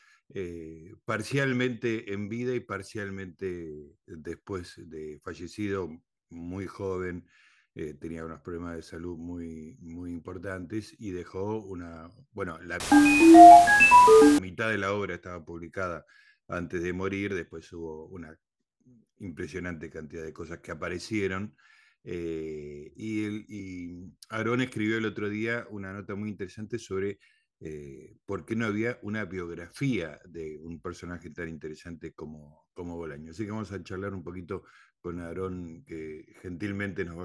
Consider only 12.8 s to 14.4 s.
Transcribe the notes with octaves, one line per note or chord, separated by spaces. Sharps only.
D4
D#7
E4
F5
G#5
G#6
E7
B5
A4
D4